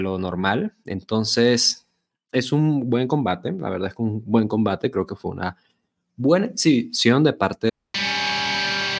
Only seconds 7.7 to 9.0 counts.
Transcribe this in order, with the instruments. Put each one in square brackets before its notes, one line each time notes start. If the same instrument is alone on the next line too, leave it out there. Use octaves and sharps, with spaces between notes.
[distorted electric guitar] G3 C#4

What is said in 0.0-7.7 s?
lo normal, entonces es un buen combate, la verdad es que un buen combate, creo que fue una buena exhibición de parte